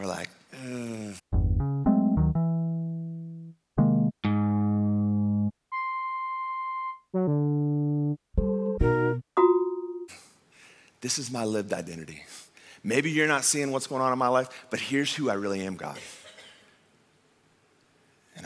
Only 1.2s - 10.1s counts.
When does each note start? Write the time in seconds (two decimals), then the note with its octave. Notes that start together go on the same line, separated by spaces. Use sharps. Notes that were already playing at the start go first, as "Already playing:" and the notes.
1.33 G1 E2
1.60 C#3
1.86 F#3 G#3 A3 C4
2.16 D2 D#3 F#3
2.35 E3
3.78 C3 D#3 G#3 A#3
4.25 G#2
5.72 C6
7.14 F#3
7.27 D3
8.37 G3 A4 C5
8.80 B2 D#4 F#4 A#4
9.37 F4 F#4 A#5 D#6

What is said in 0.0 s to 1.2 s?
we're like,